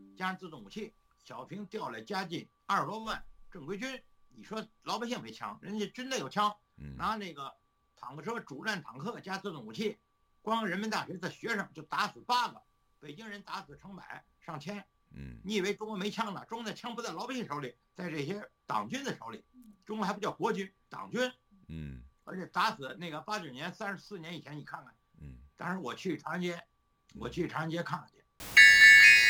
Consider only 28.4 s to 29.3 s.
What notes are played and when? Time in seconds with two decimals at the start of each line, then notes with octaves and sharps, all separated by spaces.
28.57 G#6 A6 B6 C#7 F7
28.81 A6 B6
29.00 A6 A#6 C7 C#7 D#7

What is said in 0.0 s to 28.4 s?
加上自动武器，小平调来加近二十多万正规军。你说老百姓没枪，人家军队有枪，嗯拿那个坦克车、主战坦克加自动武器，光人民大学的学生就打死八个，北京人打死成百上千。嗯你以为中国没枪呢？中国的枪不在老百姓手里，在这些党军的手里。中国还不叫国军，党军，嗯而且打死那个八九年、三十四年以前，你看看。嗯当时我去长安街，我去长安街看看去，